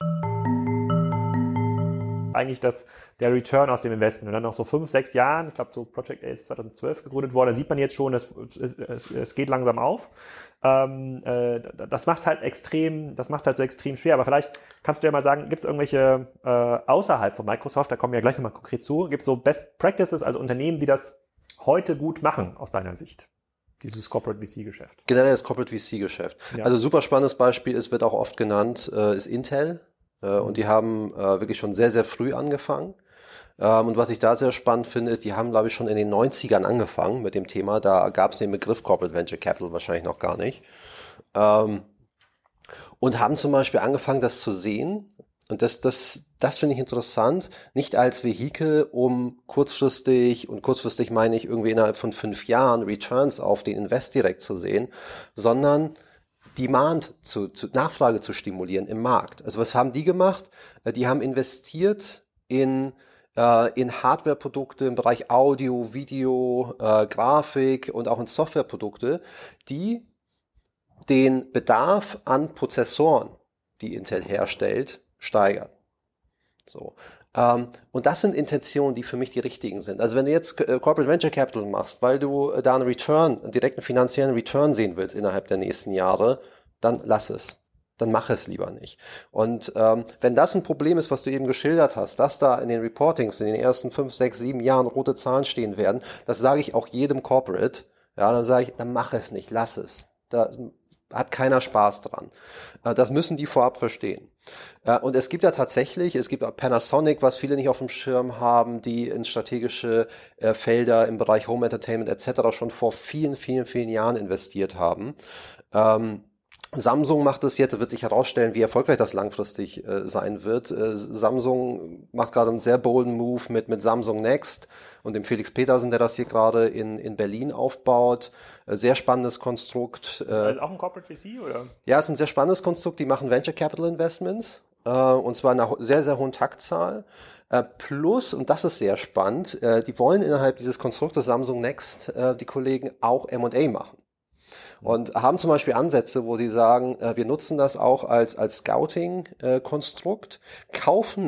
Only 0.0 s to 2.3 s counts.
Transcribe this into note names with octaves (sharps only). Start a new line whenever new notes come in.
E3
A2
B3
A2
E3
A2
B3
A2
E3
A2